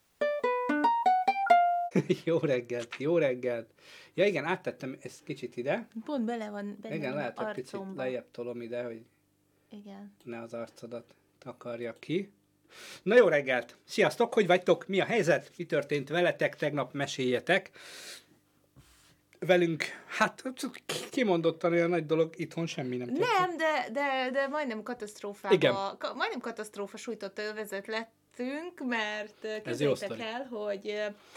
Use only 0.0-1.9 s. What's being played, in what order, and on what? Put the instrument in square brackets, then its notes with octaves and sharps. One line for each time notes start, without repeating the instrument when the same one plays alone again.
[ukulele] D5
B4
D4
A#5
F#5
G5
F5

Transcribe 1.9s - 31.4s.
jó reggelt, jó reggelt. Ja igen, áttettem ezt kicsit ide. Pont bele van benne Igen, lehet, hogy picit lejjebb tolom ide, hogy igen. ne az arcodat takarja ki. Na jó reggelt! Sziasztok, hogy vagytok? Mi a helyzet? Mi történt veletek? Tegnap meséljetek velünk, hát kimondottan olyan nagy dolog, itthon semmi nem történt. Nem, de, de, de majdnem katasztrófába, Igen. Ka, majdnem katasztrófa sújtott övezet lettünk, mert képzeljétek el, hogy